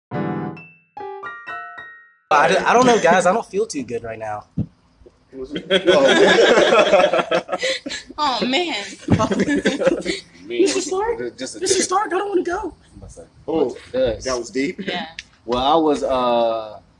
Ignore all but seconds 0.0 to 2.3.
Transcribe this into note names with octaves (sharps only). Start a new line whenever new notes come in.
G#2 B2 D3 E3 G3
E7
G4 G#5
D6 F6 A#6
F5 E6 F#6 A#6 E7
A#6